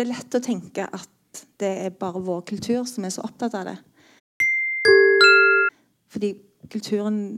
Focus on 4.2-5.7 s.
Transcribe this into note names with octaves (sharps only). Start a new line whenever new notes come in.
C7
G4 A4 G#6
F6 E7